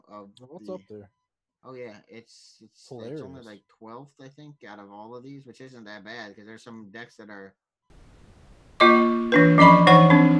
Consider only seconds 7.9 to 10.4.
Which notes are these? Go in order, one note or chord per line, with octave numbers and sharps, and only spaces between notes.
A#3 F4 D#5 D6
E3 D4 B4
F3 C#4 D#5 B5 C#6
E3 D#4 C5 F#5 C#6
C4 D4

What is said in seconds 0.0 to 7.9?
Of What's the, up there? Oh yeah, it's it's, it's only like twelfth, I think, out of all of these, which isn't that bad because there's some decks that are.